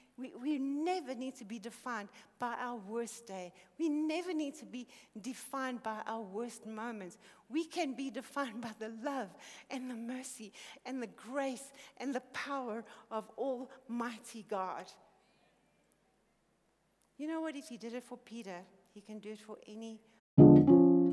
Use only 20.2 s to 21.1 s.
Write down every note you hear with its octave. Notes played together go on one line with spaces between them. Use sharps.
E2 D3 F3 G#3 D4
F3 C#4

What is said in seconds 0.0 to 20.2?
we, we never need to be defined by our worst day. We never need to be defined by our worst moments. We can be defined by the love and the mercy and the grace and the power of Almighty God. You know what? If He did it for Peter, He can do it for any